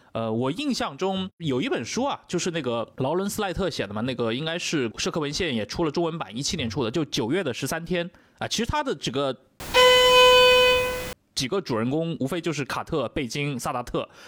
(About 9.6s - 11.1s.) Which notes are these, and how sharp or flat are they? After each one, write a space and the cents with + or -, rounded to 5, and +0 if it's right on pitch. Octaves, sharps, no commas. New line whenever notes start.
B4 +30